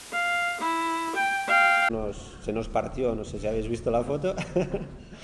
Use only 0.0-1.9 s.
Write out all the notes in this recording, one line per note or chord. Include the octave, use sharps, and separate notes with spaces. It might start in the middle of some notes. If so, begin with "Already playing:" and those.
F5
E4
G5
F5 G5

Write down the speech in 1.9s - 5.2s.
nos, se nos partió, no sé si habéis visto la foto.